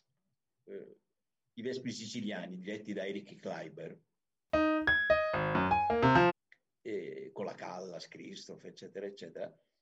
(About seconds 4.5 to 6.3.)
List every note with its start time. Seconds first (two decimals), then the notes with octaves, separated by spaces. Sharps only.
4.53 D#4
4.87 G#6
5.10 D#5
5.34 G#1
5.55 F#2
5.71 G#5
5.90 A#3
6.03 C3
6.15 F3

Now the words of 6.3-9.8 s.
eh, con la Callas, Christoph, eccetera, eccetera,